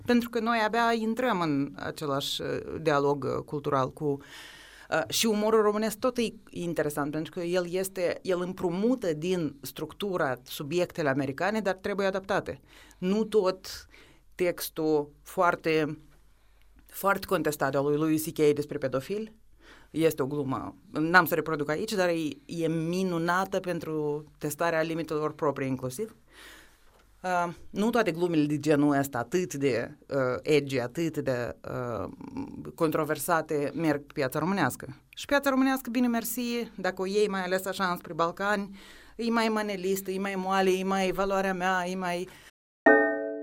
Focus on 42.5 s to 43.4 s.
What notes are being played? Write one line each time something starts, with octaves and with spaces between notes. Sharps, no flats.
D4 A4 C#5 E5